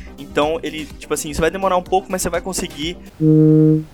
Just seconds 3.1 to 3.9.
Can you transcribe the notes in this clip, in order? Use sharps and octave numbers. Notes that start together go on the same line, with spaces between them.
D#3